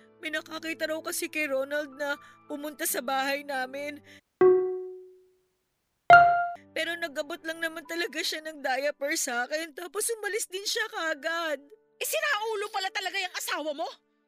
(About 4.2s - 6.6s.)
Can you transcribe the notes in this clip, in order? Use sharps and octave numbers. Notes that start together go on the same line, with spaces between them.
F#4
F5 F6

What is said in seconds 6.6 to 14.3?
Pero nagabot lang naman talaga siya ng diaper sa akin tapos umalis din siya kagad. Eh sinaulo pala talaga yung asawa mo?